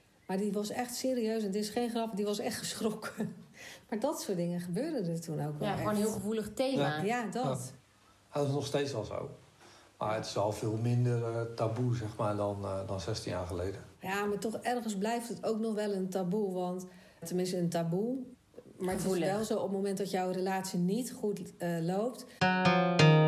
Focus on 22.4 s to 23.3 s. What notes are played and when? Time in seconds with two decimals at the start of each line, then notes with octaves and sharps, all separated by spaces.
22.41 F#3
22.65 F3
22.99 D#3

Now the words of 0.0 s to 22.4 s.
Maar die was echt serieus, en het is geen grap, die was echt geschrokken. Maar dat soort dingen gebeurden er toen ook wel. Ja, gewoon een heel gevoelig thema. Ja, ja dat. Ja. Dat is nog steeds wel zo. Maar het is al veel minder uh, taboe, zeg maar, dan, uh, dan 16 jaar geleden. Ja, maar toch ergens blijft het ook nog wel een taboe. Want, tenminste een taboe. Maar het is wel zo, op het moment dat jouw relatie niet goed uh, loopt...